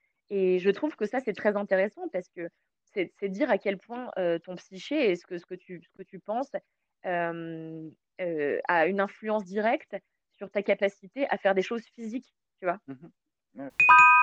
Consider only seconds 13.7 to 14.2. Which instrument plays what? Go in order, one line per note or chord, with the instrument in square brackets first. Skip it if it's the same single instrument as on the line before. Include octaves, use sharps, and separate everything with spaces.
[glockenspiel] D#7
B5 D#6 G6
D#7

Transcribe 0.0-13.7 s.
Et je trouve que ça, c'est très intéressant parce que c'est dire à quel point euh, ton psyché et ce que, ce que, tu, ce que tu penses euh, euh, a une influence directe sur ta capacité à faire des choses physiques, tu vois. Mmh